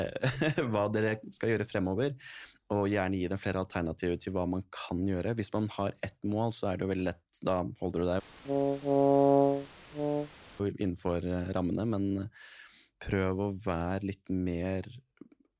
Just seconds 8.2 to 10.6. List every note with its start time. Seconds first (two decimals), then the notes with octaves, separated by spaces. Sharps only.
8.48 C#3
8.85 C#3
9.95 D3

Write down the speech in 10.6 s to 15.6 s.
jo innenfor rammene, men prøv å være litt mer